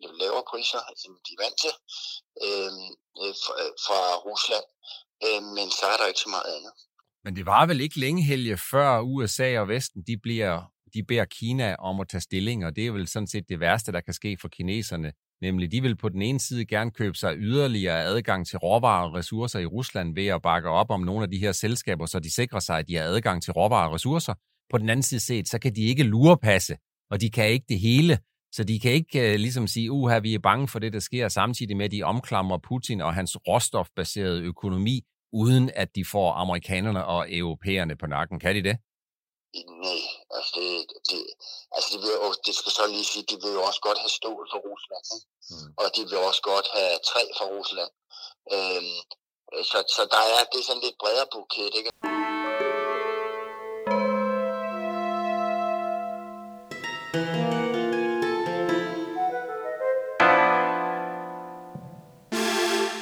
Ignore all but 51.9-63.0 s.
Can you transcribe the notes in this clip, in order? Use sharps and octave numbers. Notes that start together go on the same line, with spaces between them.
A3 D#4 A#5
C#5 D6
G#4
A4 B4 C7
G#3 B4 C5 E5
F4
E5
A#5
E3
A#3
F#5
F4
G#5
A4
F3
E4
F#5
B4
A4
D#5
C5
F3 B3 D4 E4
A3 F4 G4 A5 G#6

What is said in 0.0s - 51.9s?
lavere priser, altså, end de er vant til, øh, øh fra, fra Rusland. Øh, men så er der ikke så meget andet. Men det var vel ikke længe, Helge, før USA og Vesten de bliver de beder Kina om at tage stilling, og det er vel sådan set det værste, der kan ske for kineserne. Nemlig, de vil på den ene side gerne købe sig yderligere adgang til råvarer og ressourcer i Rusland ved at bakke op om nogle af de her selskaber, så de sikrer sig, at de har adgang til råvarer og ressourcer. På den anden side set, så kan de ikke lurepasse, og de kan ikke det hele. Så de kan ikke uh, ligesom sige, uha, vi er bange for det, der sker, samtidig med, at de omklamrer Putin og hans råstofbaserede økonomi, uden at de får amerikanerne og europæerne på nakken. Kan de det? Nej, altså det, det, altså det, vil jo, det skal så lige sige, de vil jo også godt have stål for Rusland, ikke? Mm. og de vil også godt have træ for Rusland. Øhm, så, så der er, det er sådan lidt bredere buket, ikke?